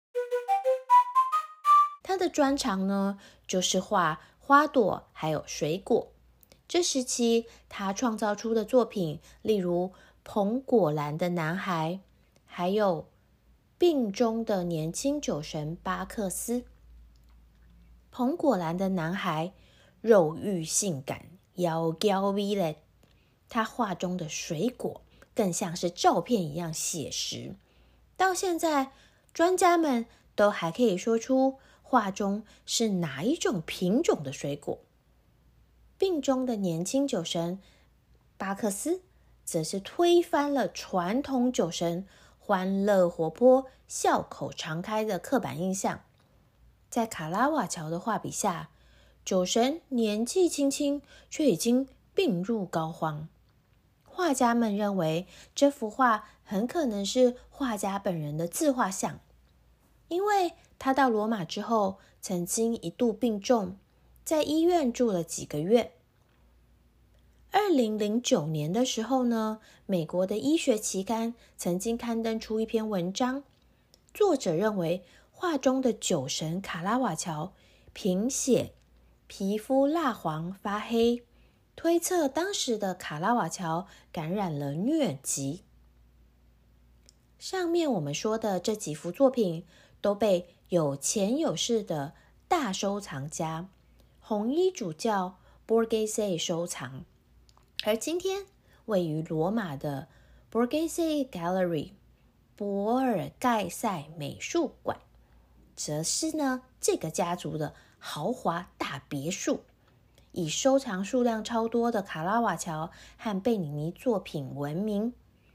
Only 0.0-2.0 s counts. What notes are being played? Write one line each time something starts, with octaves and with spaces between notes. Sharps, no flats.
B4
B4
G5
C5
B5
C6
D#6
D6